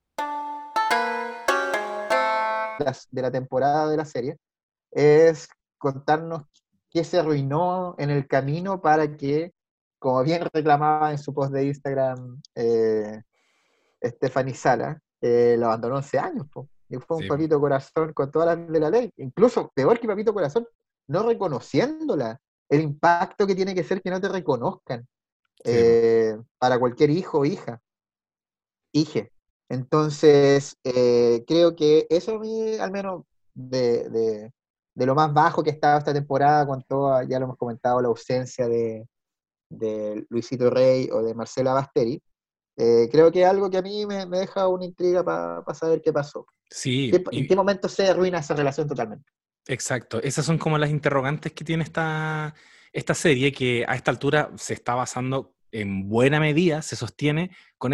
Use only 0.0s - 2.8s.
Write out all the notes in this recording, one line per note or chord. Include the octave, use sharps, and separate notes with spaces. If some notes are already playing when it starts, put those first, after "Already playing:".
D4
A4
A#3 B4
C#4 F#4 G4
G#3
A3 C4